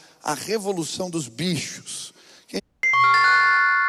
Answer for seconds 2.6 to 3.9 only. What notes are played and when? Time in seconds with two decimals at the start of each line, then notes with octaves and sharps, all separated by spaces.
2.83 C7
2.93 C#6
3.04 F6
3.14 A6
3.24 F#6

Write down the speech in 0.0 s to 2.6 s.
A Revolução dos Bichos. Quem